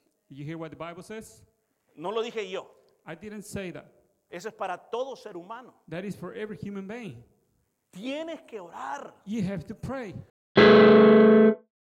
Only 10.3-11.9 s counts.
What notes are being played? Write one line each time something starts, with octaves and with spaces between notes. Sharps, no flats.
A3 G#4 B4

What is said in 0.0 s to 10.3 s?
You hear what the Bible says? No lo dije yo. I didn't say that. Eso es para todo ser humano. That is for every human being. Tienes que orar. You have to pray.